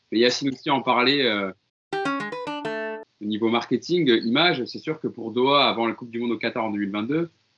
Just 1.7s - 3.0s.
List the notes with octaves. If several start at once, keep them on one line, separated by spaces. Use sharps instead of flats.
G4
C#4
G#3
B4
D4
A3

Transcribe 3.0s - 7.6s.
au niveau marketing, image. C'est sûr que pour Doha, avant la Coupe du Monde au Qatar en 2022,